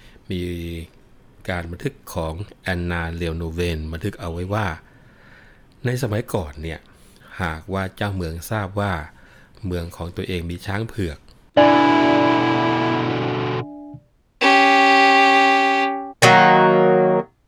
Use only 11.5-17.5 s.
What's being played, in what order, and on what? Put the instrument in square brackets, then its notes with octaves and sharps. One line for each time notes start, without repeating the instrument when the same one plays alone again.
[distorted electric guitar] B2 D3 [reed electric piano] D4 E5 G#5 [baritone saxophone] E4 [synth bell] D5
[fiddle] C#4 G4
[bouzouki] D#3 F#3 A#3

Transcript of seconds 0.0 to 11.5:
มีการบันทึกของแอนนาเลโนเวนบันทึกเอาไว้ว่าในสมัยก่อนเนี่ยหากว่าเจ้าเมืองทราบว่าเมืองของตัวเองมีช้างเผือก